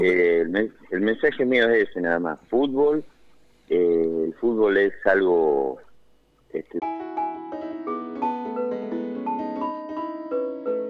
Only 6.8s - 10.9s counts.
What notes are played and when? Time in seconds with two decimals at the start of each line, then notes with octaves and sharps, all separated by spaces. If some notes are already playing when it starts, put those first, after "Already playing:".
6.82 E4 G#5
7.00 F#4
7.17 E4 G#5
7.34 E4
7.52 D#4 C#5
7.61 E4
7.71 D#4
7.87 B3 G#4
8.15 C#4
8.22 B3 A5
8.45 A3
8.56 B4
8.71 G#3
8.82 A3
8.91 B3 E4
9.15 C#4
9.26 A5
9.39 D#4
9.56 C#4
9.61 D#4 B5
9.89 D#4
9.97 E4 B5
10.31 C#4 B4
10.66 A3 B4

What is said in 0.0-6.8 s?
eh, el, el mensaje mío es ese nada más. Fútbol, eh, el fútbol es algo Este,